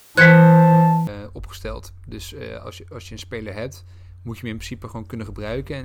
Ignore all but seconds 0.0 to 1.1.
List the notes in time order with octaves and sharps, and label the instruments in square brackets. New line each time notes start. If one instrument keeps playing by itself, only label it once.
[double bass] E3 [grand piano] C5 B6 [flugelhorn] A5 [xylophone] F#6 G#6 C#7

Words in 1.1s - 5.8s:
opgesteld. Dus als, je, als je een speler hebt, moet je hem in principe gewoon kunnen gebruiken.